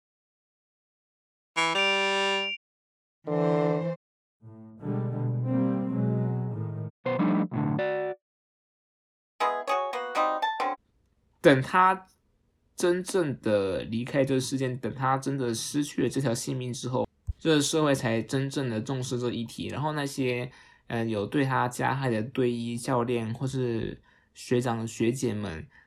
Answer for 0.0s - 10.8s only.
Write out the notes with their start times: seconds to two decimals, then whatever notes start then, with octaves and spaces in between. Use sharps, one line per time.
1.57 E3
1.75 G3 D7 F7
3.28 D3 E3 C5
4.44 A2
4.80 B2 D3 G3 G#3
5.16 B2
5.47 G3 A#3 C4
5.91 B2 F#3 G#3
6.52 A2 D#3
7.05 B1 B3 C5
7.19 F3 G3 A3 D4 D#4
7.51 B1 A2 D3
7.79 F#4 D5
9.40 G#3 B3 E4 G#4
9.68 F#4 G#4 C#5
9.93 A#3 B3 F#4
10.15 F#3 G3 C4 D#4
10.42 A5
10.60 D3 F#3 C4 C#4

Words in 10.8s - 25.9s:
等他真正的离开这个世界，等他真的失去了这条性命之后，这个社会才真正的重视这一题，然后那些嗯有对他加害的队医教练或是学长学姐们，